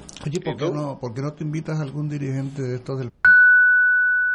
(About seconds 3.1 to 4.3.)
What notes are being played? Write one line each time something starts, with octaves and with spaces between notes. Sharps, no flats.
F#6